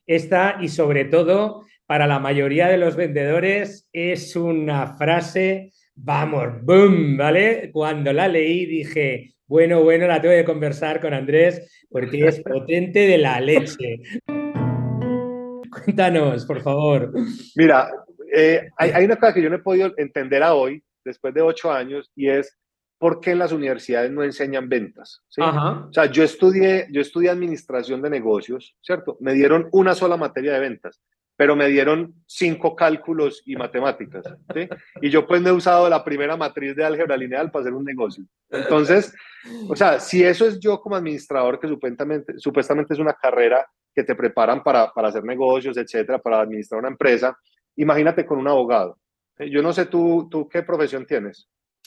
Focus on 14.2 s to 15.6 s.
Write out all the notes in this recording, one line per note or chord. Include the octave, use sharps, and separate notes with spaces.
D4
F2 B2 D#3 G#3 A3
B3